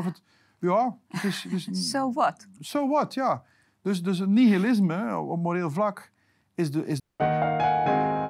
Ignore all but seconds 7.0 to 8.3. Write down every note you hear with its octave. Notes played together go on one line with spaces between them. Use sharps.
D#3 A#3 D#4 F#5
F5
G#5
F#5
D#3 G#3 C4 D#4 F#4 G#5